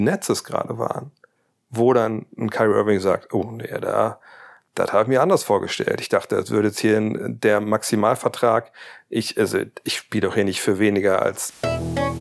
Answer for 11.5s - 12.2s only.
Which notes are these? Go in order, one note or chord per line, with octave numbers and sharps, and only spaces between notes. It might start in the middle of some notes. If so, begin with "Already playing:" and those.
E1 E4
E3
C#4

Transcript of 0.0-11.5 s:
Nets es gerade waren? Wo dann ein Kyrie Irving sagt, oh nee, da, das habe ich mir anders vorgestellt. Ich dachte, das würde jetzt hier der Maximalvertrag, ich, also ich spiele doch hier nicht für weniger als,